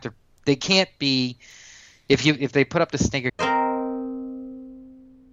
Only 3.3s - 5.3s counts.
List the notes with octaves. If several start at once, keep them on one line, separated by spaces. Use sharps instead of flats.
C4 A#4 C5 D#5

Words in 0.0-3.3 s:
to. They can't be if you if they put up the stinker